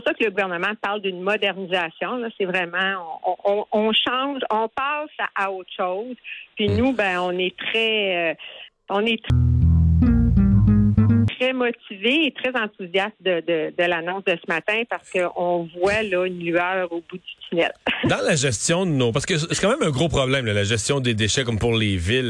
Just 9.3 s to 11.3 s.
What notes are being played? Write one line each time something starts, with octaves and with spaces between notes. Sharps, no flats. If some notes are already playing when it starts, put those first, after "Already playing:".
Already playing: E2 B2
E2
B3
A#1 A#3
G3
G#2
G#3
G#2 A3
A#3